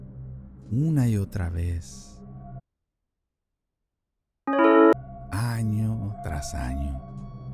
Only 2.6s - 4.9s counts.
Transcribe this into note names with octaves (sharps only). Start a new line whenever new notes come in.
C#4
C#5
E4
A4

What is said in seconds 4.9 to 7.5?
año tras año.